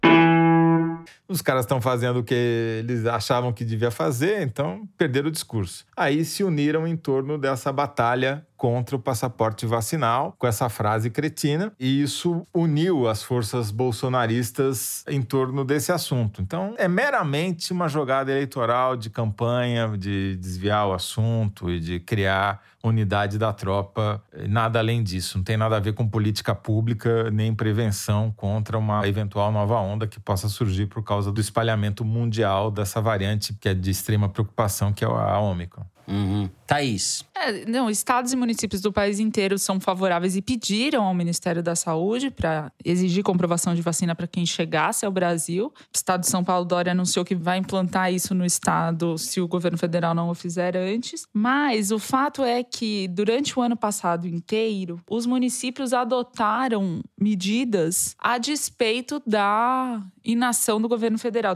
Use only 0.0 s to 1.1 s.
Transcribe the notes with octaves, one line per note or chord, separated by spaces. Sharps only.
E3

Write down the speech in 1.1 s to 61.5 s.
Os caras estão fazendo o que eles achavam que devia fazer, então perderam o discurso. Aí se uniram em torno dessa batalha contra o passaporte vacinal, com essa frase cretina, e isso uniu as forças bolsonaristas em torno desse assunto. Então, é meramente uma jogada eleitoral de campanha, de desviar o assunto e de criar unidade da tropa, nada além disso. Não tem nada a ver com política pública nem prevenção contra uma eventual nova onda que possa surgir por causa do espalhamento mundial dessa variante que é de extrema preocupação, que é a Ômicron. Uhum. Thaís. É, não, estados e municípios do país inteiro são favoráveis e pediram ao Ministério da Saúde para exigir comprovação de vacina para quem chegasse ao Brasil. O estado de São Paulo, Dória anunciou que vai implantar isso no estado se o governo federal não o fizer antes. Mas o fato é que durante o ano passado inteiro, os municípios adotaram medidas a despeito da inação do governo federal.